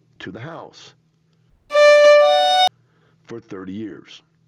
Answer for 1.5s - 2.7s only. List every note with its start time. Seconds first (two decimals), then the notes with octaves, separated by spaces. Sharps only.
1.73 D5
2.23 F#5